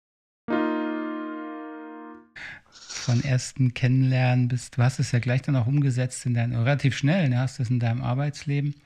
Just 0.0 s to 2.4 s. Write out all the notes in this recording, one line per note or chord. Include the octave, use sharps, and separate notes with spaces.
A#3 D#4 F4